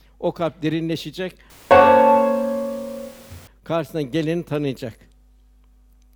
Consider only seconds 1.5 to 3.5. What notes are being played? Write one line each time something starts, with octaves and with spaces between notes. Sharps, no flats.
A#3 C#4 C5 C#5 F#5 A5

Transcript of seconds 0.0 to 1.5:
O kalp derinleşecek,